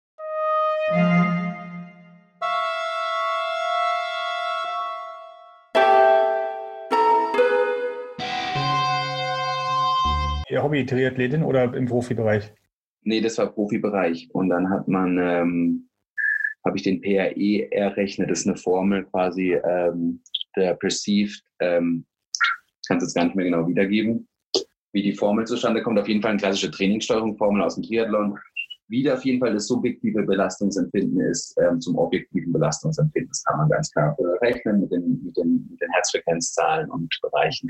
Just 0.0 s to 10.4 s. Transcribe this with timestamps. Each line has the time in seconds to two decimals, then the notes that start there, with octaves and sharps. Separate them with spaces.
0.21 D#5
0.91 F3 G#3 F5
2.42 E5 F5 C#6 E6
5.75 G4 A4 E5
6.91 E4 A4 A#5
7.34 G#4 B4
8.20 E4 G4 F#5
8.56 C#3 C5
10.05 D2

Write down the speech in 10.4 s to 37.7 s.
Hobby-Triathletin oder im Profibereich? Nee, das war Profibereich. Und dann hat man ähm, habe ich den PRE errechnet. Das ist eine Formel quasi ähm, der Perceived, ähm, kann es jetzt gar nicht mehr genau wiedergeben, wie die Formel zustande kommt. Auf jeden Fall eine klassische Trainingssteuerungsformel aus dem Triathlon. Wieder auf jeden Fall das subjektive Belastungsempfinden ist ähm, zum objektiven Belastungsempfinden. Das kann man ganz klar berechnen mit den, mit den, mit den Herzfrequenzzahlen und Bereichen.